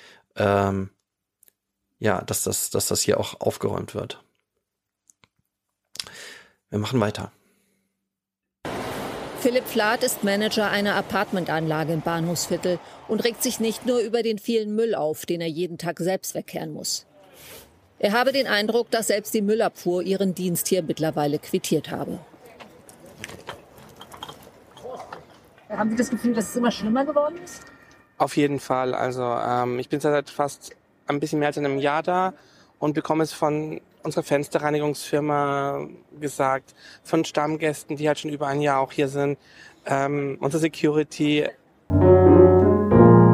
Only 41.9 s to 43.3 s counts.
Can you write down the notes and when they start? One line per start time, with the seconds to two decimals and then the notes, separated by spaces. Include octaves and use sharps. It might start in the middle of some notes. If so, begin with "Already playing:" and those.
Already playing: F#2 D3 A#3
42.01 F#3
42.26 F3
42.31 F#3
42.62 G#3
42.91 A#2 F3 G#3 A#3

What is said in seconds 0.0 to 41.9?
ähm, ja, dass das, dass das hier auch aufgeräumt wird. Wir machen weiter. Philipp Flath ist Manager einer Apartmentanlage im Bahnhofsviertel und regt sich nicht nur über den vielen Müll auf, den er jeden Tag selbst wegkehren muss. Er habe den Eindruck, dass selbst die Müllabfuhr ihren Dienst hier mittlerweile quittiert habe. Haben Sie das Gefühl, dass es immer schlimmer geworden ist? Auf jeden Fall. Also ähm, ich bin seit fast ein bisschen mehr als einem Jahr da und bekomme es von unserer Fensterreinigungsfirma gesagt, von Stammgästen, die halt schon über ein Jahr auch hier sind. Ähm, unsere Security